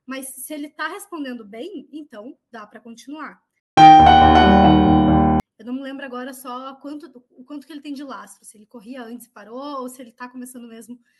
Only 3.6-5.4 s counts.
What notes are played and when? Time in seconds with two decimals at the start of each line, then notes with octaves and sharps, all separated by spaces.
3.77 D#3 G5
3.99 D#2
4.06 F#5
4.21 D#2
4.35 F#5
4.43 G3
4.64 D#3 F#5
4.86 D#2
5.08 D#2